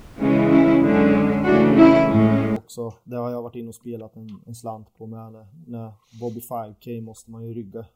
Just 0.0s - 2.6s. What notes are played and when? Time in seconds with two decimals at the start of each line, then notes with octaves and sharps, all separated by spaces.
0.18 C#3 E3 G#3 C#4
0.50 C#4 E4
0.81 F#2 D3 G#3 C#4
1.44 C#3 E3 A3 C#4 D4 F#4
1.75 C#4 E4
2.07 A2 G#3 C#4